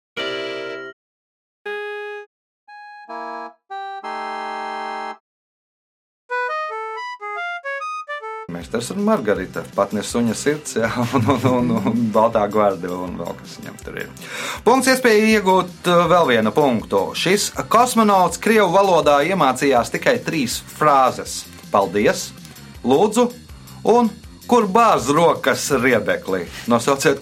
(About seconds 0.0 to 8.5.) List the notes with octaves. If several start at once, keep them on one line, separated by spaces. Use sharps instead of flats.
C3 E4 A#4 D5 F6 A#6 F#7
G#4
G#5
A#3 E4 G#5
G4 G5
A3 D#4 G4 G#5 C6 E6
B4
D#5
A4
B5
G#4
F5
C#5
D#6
D5
A4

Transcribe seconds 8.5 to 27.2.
meistars un Margarita. Pat ne suņa sirds, jā, un, un, un, un baltā gvardi un vēl kas viņam tur ir. Punkts iespēja iegūt uh, vēl vienu punktu. Šis kosmonauts Krievu valodā iemācījās tikai trīs frāzes- paldies, lūdzu, un kur bāz rokas riebeklī. Nosauciet